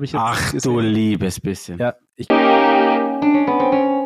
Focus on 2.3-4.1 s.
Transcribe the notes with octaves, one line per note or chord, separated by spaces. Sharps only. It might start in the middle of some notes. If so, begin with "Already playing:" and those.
Already playing: A#3 C#4 D#4 G4 A#4
D4
C#4
B3
C4
C#4